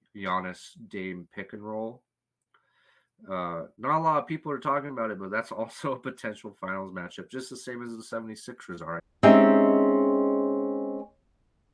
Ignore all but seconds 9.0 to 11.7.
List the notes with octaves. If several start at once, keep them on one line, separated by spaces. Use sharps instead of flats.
G#3 C4 C#4 D#4 G4 E5